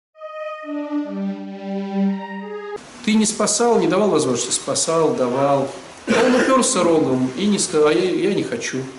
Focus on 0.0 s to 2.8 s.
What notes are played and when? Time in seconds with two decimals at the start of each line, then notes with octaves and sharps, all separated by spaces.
0.13 D#5
0.61 D4
1.03 G3
1.45 G3
2.03 A#5
2.38 G#4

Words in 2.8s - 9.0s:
Ты не спасал, не давал возможности, спасал, давал. А он уперся рогом и не сказал, а я, я не хочу.